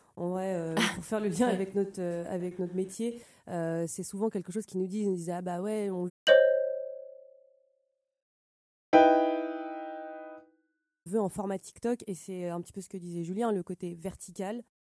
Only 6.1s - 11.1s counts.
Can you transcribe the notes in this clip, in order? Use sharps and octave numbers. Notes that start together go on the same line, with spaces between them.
C5 C#5 D#5 G6 F#7
D#4 E4 B4 G5